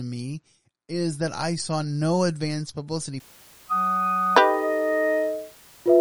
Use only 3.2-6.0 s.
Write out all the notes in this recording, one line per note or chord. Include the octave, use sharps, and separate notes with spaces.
F#3 F#5 D#6
D#4 G4 A4 B4 D#5
F4 B4 E5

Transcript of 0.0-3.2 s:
to me is that I saw no advance publicity